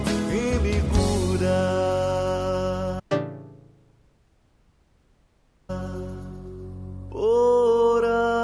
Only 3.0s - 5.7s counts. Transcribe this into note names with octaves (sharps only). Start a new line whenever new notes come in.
A2 C#3 E3 D4 G4 D5